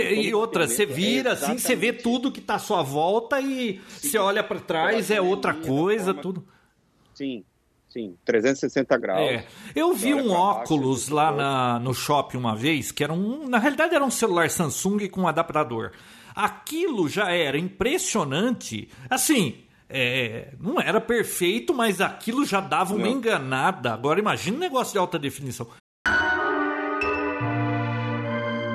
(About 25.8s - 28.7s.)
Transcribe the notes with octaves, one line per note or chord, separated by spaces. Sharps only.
D#4 F4 F#4 A#5 F#6
D4 G4 G#4 D#5
D4 B4 E7
A#2 F5
D5 C6 G6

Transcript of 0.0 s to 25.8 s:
Cê, e outra, você vira é assim, você vê tudo que está à sua volta e você olha para trás, é outra coisa, forma, tudo. Sim, sim, 360 graus. É. Eu vi um óculos lá na, no shopping uma vez, que era um. Na realidade era um celular Samsung com um adaptador. Aquilo já era impressionante. Assim, é, não era perfeito, mas aquilo já dava uma não. enganada. Agora imagina um negócio de alta definição.